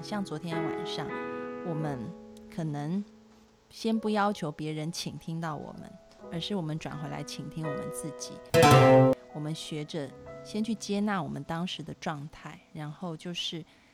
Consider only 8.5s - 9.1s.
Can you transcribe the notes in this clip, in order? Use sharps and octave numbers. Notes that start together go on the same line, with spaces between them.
E3
D3
C3